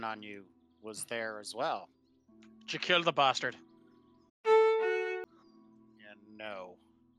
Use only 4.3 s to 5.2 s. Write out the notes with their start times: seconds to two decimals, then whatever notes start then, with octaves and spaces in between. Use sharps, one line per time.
4.45 A4
4.79 F#4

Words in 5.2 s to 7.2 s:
Yeah, no,